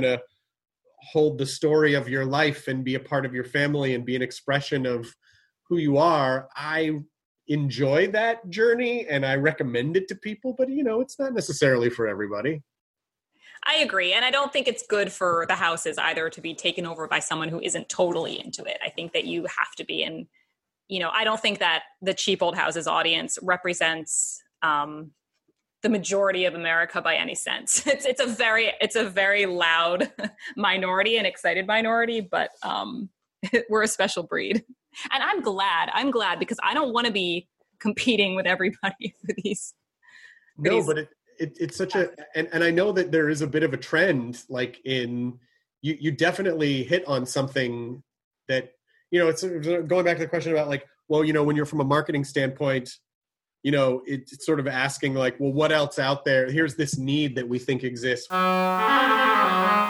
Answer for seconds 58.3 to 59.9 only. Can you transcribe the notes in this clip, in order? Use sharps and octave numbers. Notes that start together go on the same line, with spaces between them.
F#3
A3
C#4
C4
A3
C4
A3
G#3
F#3
G#3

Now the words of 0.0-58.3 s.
to hold the story of your life and be a part of your family and be an expression of who you are i enjoy that journey and i recommend it to people but you know it's not necessarily for everybody I agree. And I don't think it's good for the houses either to be taken over by someone who isn't totally into it. I think that you have to be in, you know, I don't think that the cheap old houses audience represents um, the majority of America by any sense. It's it's a very it's a very loud minority and excited minority, but um, we're a special breed. And I'm glad. I'm glad because I don't want to be competing with everybody for these. no These- but it, it it's such a and, and i know that there is a bit of a trend like in you you definitely hit on something that you know it's going back to the question about like well you know when you're from a marketing standpoint you know it's sort of asking like well what else out there? Here's this need that we think exists.